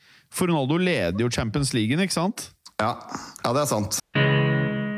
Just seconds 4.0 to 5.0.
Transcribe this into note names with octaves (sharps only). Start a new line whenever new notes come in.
C#2 C#3 E3 G#3